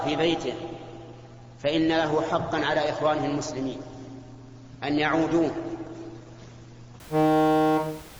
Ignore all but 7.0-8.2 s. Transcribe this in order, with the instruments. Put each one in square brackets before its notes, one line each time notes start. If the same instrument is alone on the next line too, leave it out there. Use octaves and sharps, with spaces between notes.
[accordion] D#3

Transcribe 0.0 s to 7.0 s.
في بيته فإن له حقا على إخوانه المسلمين. أن يعودوه.